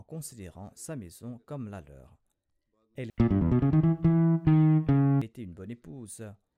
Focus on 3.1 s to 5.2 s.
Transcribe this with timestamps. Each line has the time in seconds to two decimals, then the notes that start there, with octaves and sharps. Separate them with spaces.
3.20 A#2
3.30 G2
3.41 E2
3.51 B2
3.62 C#3
3.73 D#3
3.83 E3
4.04 E3
4.47 D#3
4.89 C#3